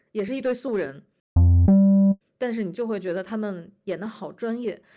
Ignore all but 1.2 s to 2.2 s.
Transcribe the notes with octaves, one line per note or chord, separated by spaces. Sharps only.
F2
G3